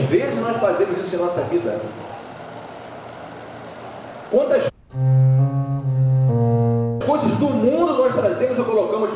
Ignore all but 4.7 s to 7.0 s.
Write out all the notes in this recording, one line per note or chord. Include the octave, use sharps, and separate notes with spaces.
C3
C#3
C3
A#2